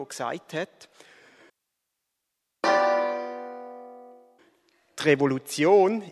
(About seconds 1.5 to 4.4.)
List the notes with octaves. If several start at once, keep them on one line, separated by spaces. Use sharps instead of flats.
B3 F4 G4 D5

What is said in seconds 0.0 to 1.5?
gesagt hat,